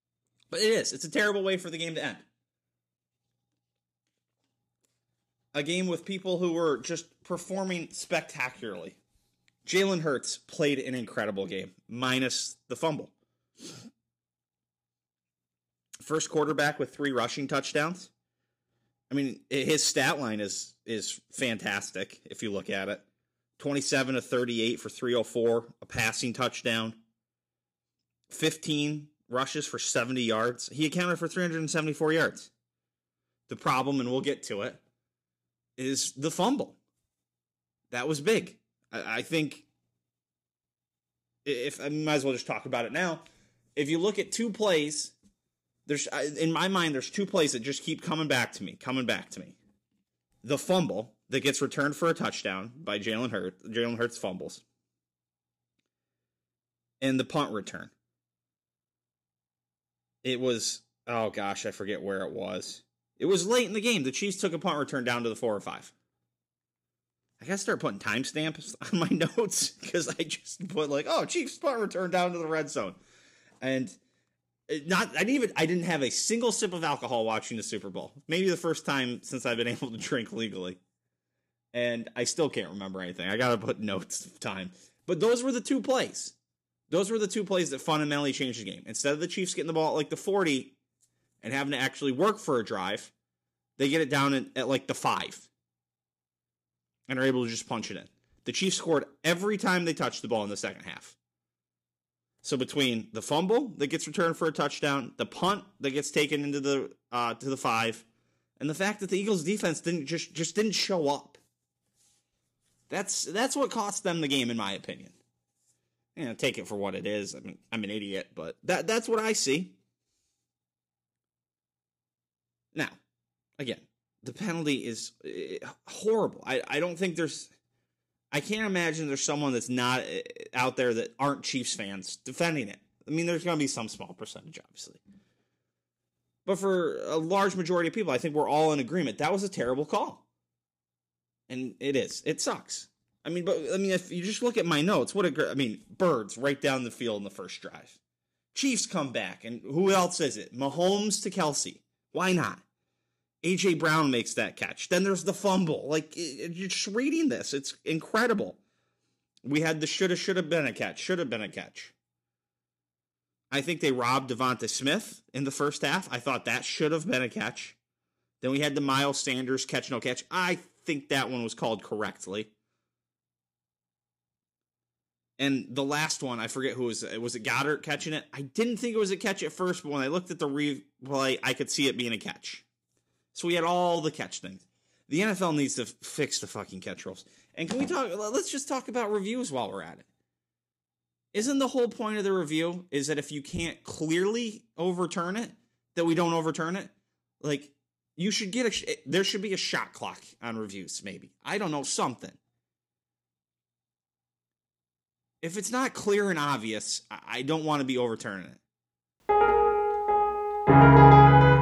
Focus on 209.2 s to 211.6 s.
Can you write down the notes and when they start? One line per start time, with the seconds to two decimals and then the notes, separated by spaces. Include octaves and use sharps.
209.29 G#4
209.41 A#4
209.48 G#4
210.08 G#4
210.67 C#2 C#3 E3 G#4
210.82 A#4
210.97 G#4
211.11 G#4
211.26 B4
211.41 B4